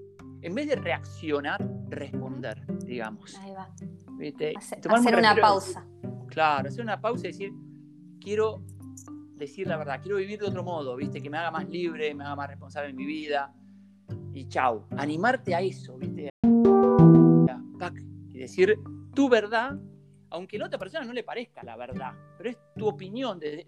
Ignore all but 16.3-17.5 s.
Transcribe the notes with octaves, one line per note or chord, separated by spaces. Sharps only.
A#3
G4
B4
E3
B3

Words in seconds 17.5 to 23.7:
A, y decir tu verdad, aunque a la otra persona no le parezca la verdad, pero es tu opinión, de,